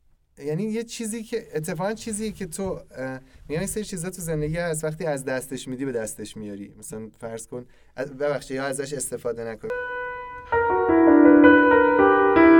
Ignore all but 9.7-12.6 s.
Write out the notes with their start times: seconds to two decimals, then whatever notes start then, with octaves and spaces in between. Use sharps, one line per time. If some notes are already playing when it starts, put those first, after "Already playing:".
Already playing: B4
10.52 A#4
10.70 F#4
10.89 E4
11.07 D4
11.25 B4
11.44 B4
11.71 A#4
11.99 G4
12.36 E4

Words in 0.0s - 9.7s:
یعنی یه چیزی که اتفاقا چیزی که تو میگن سری چیزا تو زندگی هست وقتی از دستش میدی به دستش میاری مثلا فرض کن ببخشید یا ازش استفاده نکنی.